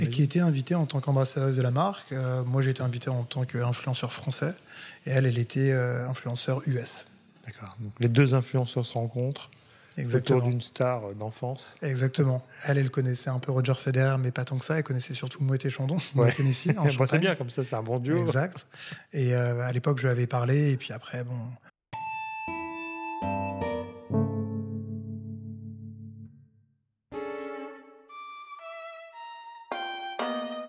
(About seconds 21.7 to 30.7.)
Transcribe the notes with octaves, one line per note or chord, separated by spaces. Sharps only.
A5
E4
G2 C4
B3 A#4 D5
G#2 C#3 A3
C#4 D4 G#4 A4
D6
E5
A#5
F4 G5
A#3 B3 D#5